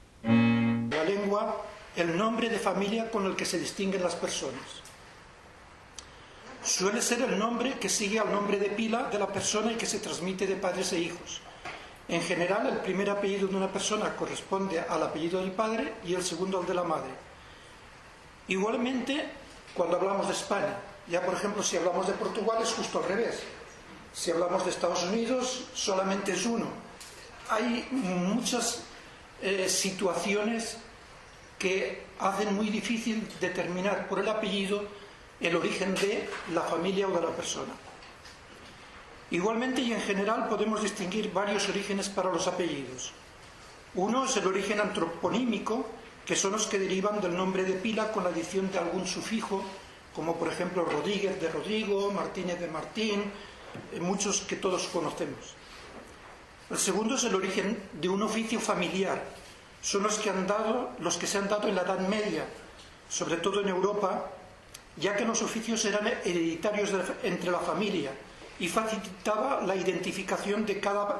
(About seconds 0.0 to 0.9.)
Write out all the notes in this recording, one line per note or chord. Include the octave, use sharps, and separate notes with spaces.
A#2 C#4